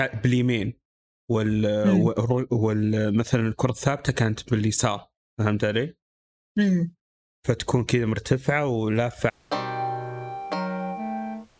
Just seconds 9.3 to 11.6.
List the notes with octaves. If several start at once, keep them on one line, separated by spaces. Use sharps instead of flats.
B2 D#3 G3 C4 G5
D#3 F#3 A#4
A3